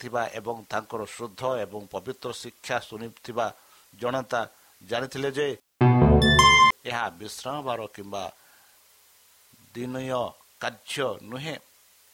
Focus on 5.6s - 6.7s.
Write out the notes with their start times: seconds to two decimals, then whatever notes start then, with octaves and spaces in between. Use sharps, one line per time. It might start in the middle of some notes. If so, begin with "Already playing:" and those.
5.81 B2
6.02 D2
6.22 A6
6.39 C6